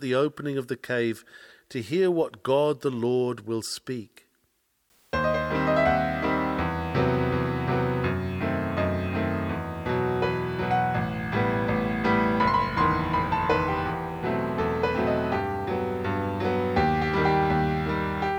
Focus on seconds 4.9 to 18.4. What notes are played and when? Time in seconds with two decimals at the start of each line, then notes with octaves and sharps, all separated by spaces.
5.13 D#2 C5
5.24 D#5
5.34 C5
5.50 D#3 G3 C4
5.67 D#5
5.76 E5
5.85 D#2 F#5
6.22 D#3 G3 C4
6.58 E2
6.95 C3 F#3 B3
7.32 E2
7.67 C3 F#3 B3
8.04 F#2
8.40 D#3 A3 C4
8.77 F#2 D#5
9.13 D#3 A3 C4
9.49 E2
9.86 B2 F#3
10.22 E2 B4
10.59 B2 F#3
10.71 F#5
10.94 A1
11.32 A2 G3 B3
11.68 A1
12.04 A2 G3 B3
12.40 F#1 B5
12.47 C6
12.54 B5
12.77 E2 D#3 C6
13.13 F#1 B5
13.32 A5
13.49 E2 D#3 B4
13.68 G4
13.85 E2
14.23 B2 F#3 A3 C4
14.58 E2 A4
14.83 B4
14.95 B2 F#3 A3 C4
15.07 D#5
15.32 G2 G4
15.67 F#3 B3
16.04 G2
16.40 F#3 B3
16.76 D#2 G4
17.02 G4
17.13 D#3 G3
17.25 G4
17.50 D#2
17.86 D#3 G3
18.22 G4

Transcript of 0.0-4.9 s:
the opening of the cave to hear what God the Lord will speak.